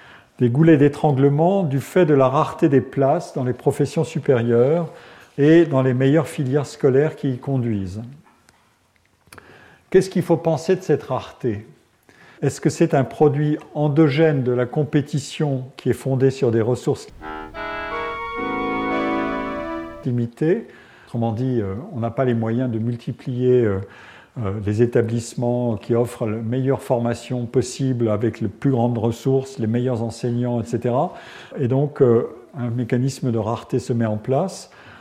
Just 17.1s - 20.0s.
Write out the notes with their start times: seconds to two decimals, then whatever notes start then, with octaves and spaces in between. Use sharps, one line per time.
17.22 D#2
17.54 G#3 D4 E4
17.91 A#4 C#6
18.37 A1 B3
18.89 E4 D5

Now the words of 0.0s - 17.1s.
Des goulets d'étranglement du fait de la rareté des places dans les professions supérieures et dans les meilleures filières scolaires qui y conduisent. Qu'est-ce qu'il faut penser de cette rareté? Est-ce que c'est un produit endogène de la compétition qui est fondée sur des ressources